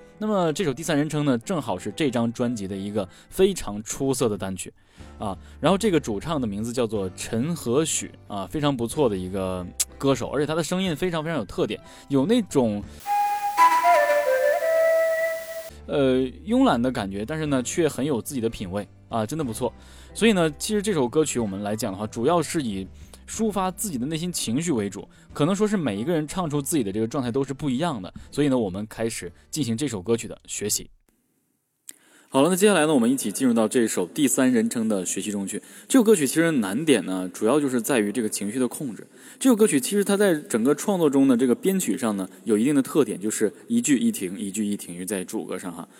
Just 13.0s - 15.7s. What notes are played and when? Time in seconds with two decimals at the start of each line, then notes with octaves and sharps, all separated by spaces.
13.07 G#5
13.58 B5
13.71 B5
13.84 F5
13.95 D5
14.08 D5
14.26 C5
14.43 D5
14.54 F5
14.60 E5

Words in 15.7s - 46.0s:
呃慵懒的感觉，但是呢却很有自己的品味啊，真的不错。所以呢，其实这首歌曲我们来讲的话，主要是以抒发自己的内心情绪为主，可能说是每一个人唱出自己的这个状态都是不一样的。所以呢，我们开始进行这首歌曲的学习。好了，那接下来呢，我们一起进入到这首第三人称的学习中去。这首歌曲其实难点呢，主要就是在于这个情绪的控制。这首歌曲其实它在整个创作中的，这个编曲上呢，有一定的特点，就是一句一停，一句一停于在主歌上哈。